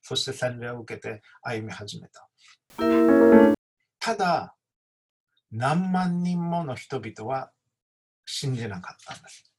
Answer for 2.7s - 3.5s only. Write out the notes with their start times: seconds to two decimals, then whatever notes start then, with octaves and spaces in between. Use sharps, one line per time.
2.78 A#3 E4 G4 A#4 E5
3.08 C#4
3.20 A#3
3.32 A3 C#4
3.39 D4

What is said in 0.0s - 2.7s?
そして洗礼を受けて歩み始めた。